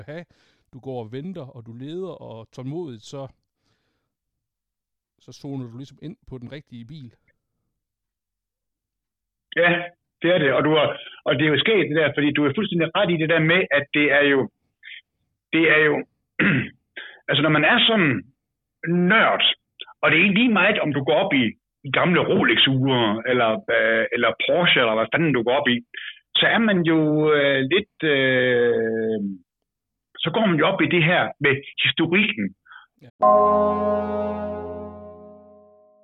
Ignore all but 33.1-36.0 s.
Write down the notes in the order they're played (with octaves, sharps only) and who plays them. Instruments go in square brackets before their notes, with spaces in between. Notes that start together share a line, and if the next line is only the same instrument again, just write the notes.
[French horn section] F2 G#3 [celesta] D#5 F#5 C6